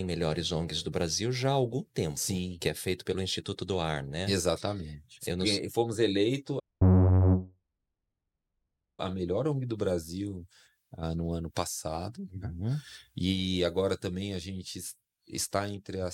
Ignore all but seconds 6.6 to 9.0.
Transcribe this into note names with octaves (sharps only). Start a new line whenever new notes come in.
F#2